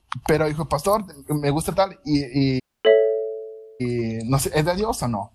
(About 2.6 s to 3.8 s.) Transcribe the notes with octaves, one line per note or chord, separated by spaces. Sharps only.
A4 C#5 E5